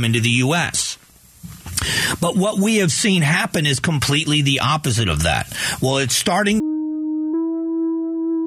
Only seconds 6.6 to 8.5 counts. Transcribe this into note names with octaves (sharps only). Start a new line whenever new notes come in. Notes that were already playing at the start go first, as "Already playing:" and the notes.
Already playing: D#4
E4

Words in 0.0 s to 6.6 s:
into the U.S. But what we have seen happen is completely the opposite of that. Well, it's starting